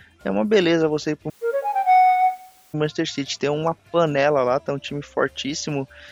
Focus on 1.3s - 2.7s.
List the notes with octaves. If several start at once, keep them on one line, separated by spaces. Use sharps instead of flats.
A#4
C#5
G#5
G5
F#5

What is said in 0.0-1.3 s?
é uma beleza você ir pro